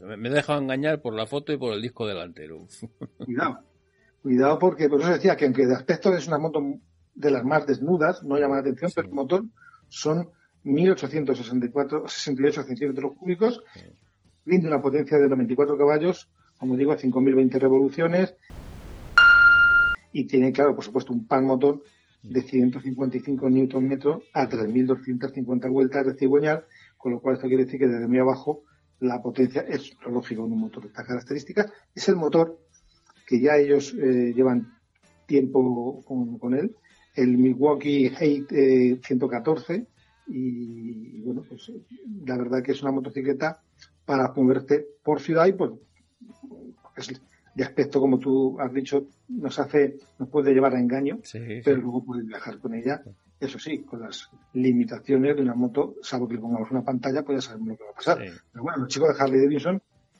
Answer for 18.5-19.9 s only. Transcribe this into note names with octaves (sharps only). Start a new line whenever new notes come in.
F6